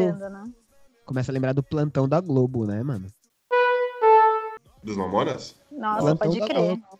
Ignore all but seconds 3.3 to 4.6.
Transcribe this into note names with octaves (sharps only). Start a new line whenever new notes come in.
B4
A4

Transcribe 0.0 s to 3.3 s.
esperando, né? Começa a lembrar do plantão da Globo, né, mano?